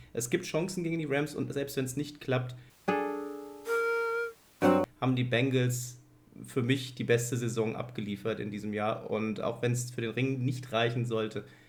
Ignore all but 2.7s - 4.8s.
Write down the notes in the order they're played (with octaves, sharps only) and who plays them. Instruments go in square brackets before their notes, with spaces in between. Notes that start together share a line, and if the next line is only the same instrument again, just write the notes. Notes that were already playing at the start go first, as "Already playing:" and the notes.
[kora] D4 G#4 A4
[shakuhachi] A#4
[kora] G2 F#3 F#5 [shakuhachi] C4